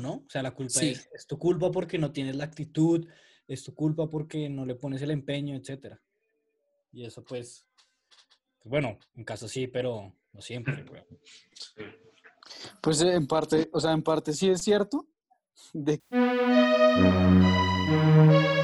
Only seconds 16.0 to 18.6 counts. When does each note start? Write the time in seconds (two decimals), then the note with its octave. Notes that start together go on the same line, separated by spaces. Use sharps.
16.11 B3
16.47 D#5
16.95 F#2
17.39 B5
17.85 D#3
18.28 C#5